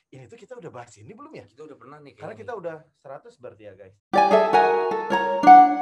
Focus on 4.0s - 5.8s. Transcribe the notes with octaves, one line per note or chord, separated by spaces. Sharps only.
G4 D5 G#5
G#4 A4 E5
F#4 A#4 G#5
A4
A#4 C#5 A#5
D4 F#5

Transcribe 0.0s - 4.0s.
ini tuh kita udah bahas ini belum ya? Kita udah pernah nih. Karena kita udah 100 berarti ya guys.